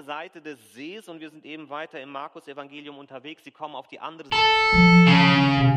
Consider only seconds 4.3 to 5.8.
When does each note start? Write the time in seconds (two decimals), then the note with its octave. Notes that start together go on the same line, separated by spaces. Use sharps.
4.32 A4
4.72 F3 F#3
5.06 C#3
5.57 C3